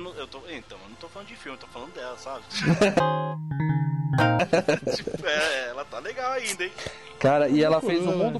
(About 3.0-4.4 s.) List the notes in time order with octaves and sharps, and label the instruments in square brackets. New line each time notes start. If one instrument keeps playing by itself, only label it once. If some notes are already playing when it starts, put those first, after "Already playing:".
Already playing: [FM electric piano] D#3 [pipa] F#3 C#4 G#4 C5
[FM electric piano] C#3
D#3
C#3
C3
[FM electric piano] A#2 [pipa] C4 D#4 A#4 F5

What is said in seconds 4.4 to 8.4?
tipo, é, ela tá legal ainda, hein? Cara, e ela fez o. Mundo